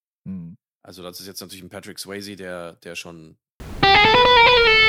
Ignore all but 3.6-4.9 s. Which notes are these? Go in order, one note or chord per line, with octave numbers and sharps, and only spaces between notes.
G4
G#4
A4
B4
B4
A#4
B4
A#4
A4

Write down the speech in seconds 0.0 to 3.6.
Mhm. Also das ist jetzt natürlich ein Patrick Swayze, der, der schon